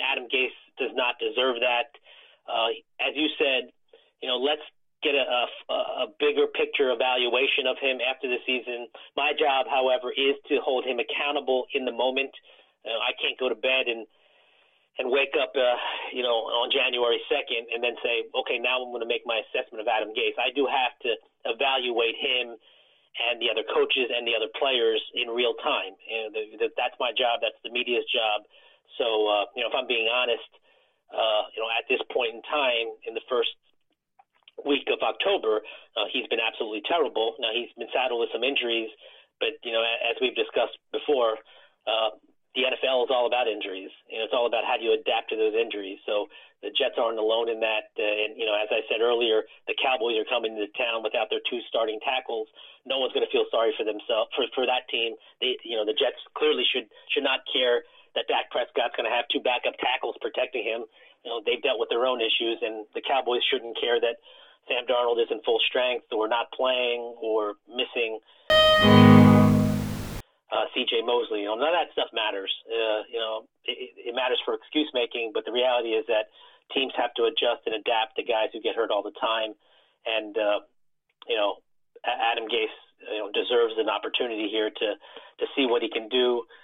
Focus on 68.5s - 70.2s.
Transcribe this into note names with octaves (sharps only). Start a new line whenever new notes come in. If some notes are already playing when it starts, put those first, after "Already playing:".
Already playing: D#5
G#2 D#3 G#3 B3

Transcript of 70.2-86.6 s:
uh, C.J. Mosley. You know, none of that stuff matters. Uh, you know, it, it matters for excuse making, but the reality is that teams have to adjust and adapt to guys who get hurt all the time. And uh, you know, Adam Gase you know deserves an opportunity here to to see what he can do